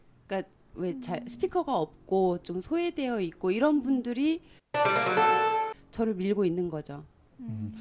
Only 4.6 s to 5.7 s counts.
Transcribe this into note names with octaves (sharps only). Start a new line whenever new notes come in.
D4
G3
A#3
F#3
A4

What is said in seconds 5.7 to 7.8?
저를 밀고 있는 거죠. 음.